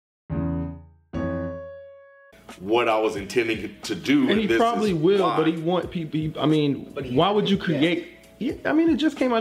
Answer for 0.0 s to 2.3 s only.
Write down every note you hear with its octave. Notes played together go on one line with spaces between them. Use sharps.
E2 C#3 E3
F2 E3 C#5